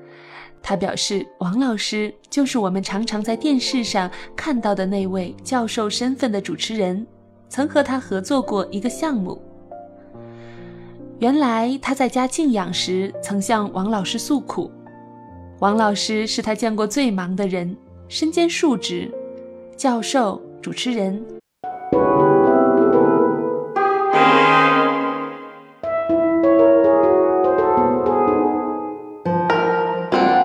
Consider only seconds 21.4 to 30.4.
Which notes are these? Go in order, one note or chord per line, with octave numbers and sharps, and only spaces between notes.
F#5
D#4 E4 G4 G#4 B4 C#5
D3 B3 G4
C4 G4 E5
E4 A4
D#3 A#3 C4 G#4 A#4 B4
G4 G#4
D#3 A#3 C4 C#4 G#4 B4 C6
E5
E4
C#5
A#4
G#4
F#4
C5
A4
B3
G#4
D#4
F3
A#4
A#3 C4 D4 F4 F#5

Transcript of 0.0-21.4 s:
他表示：“王老师就是我们常常在电视上看到的那位教授身份的主持人，曾和他合作过一个项目。原来他在家静养时，曾向王老师诉苦。王老师是他见过最忙的人，身兼数职，教授、主持人。”